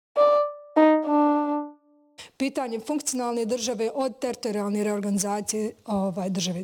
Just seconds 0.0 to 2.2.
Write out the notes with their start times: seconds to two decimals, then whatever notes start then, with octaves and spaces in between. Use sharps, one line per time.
0.17 D5
0.77 D#4
1.06 D4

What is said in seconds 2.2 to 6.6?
pitanje funkcionalne države od teritorijalne reorganizacije ovaj, države.